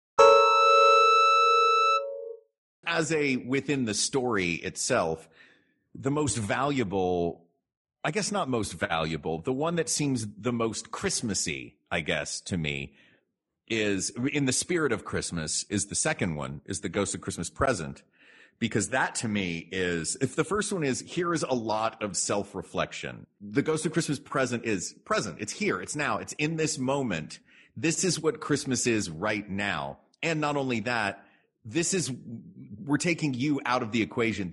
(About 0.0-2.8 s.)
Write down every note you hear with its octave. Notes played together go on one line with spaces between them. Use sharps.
A4 A#4 C#5 E6